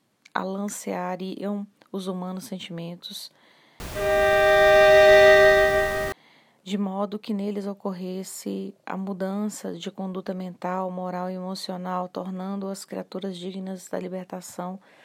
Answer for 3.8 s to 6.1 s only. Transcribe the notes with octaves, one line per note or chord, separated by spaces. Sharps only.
G4 D#5